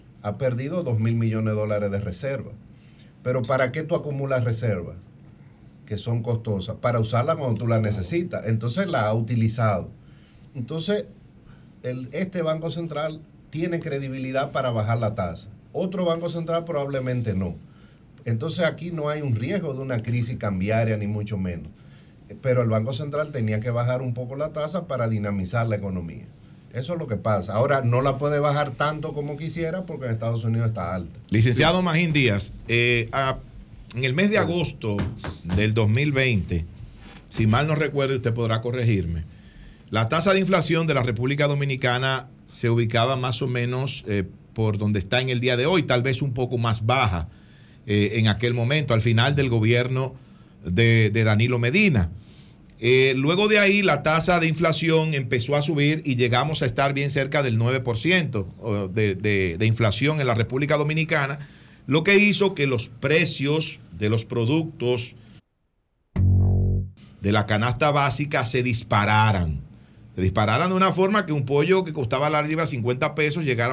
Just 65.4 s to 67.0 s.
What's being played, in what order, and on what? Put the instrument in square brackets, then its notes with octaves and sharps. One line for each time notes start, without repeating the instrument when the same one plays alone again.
[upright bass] F#1